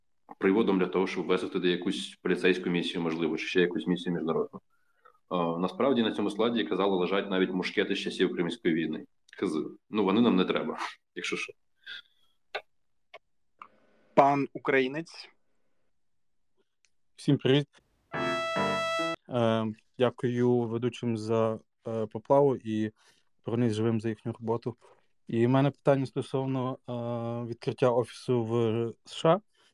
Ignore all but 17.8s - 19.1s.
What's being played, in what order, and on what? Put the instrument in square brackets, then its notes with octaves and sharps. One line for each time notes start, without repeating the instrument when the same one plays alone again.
[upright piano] D2 C3 F3 [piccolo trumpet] E5
[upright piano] G2 D3 G3 A#3
E3